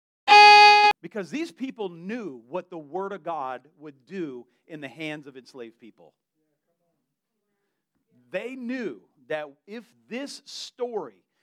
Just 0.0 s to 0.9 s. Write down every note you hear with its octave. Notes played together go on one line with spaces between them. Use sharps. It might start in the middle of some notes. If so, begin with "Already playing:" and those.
G#4